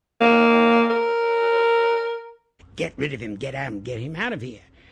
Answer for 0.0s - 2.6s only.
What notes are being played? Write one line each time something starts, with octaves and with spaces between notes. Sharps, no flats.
A#3
A#4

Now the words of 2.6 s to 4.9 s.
"Get rid of him! Get out! Get him out of here!